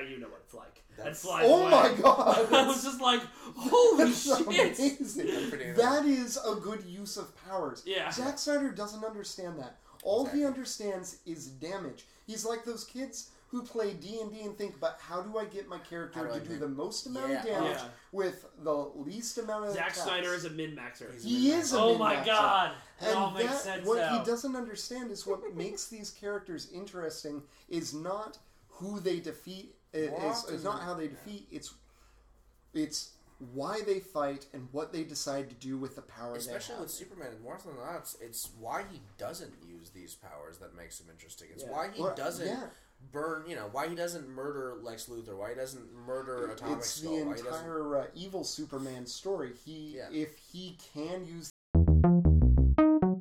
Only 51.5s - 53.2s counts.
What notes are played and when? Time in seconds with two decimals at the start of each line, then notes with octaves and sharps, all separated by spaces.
51.75 E2
51.88 D#2
52.04 F3
52.25 D#2
52.42 B1
52.58 C2
52.78 D#4
53.02 F#3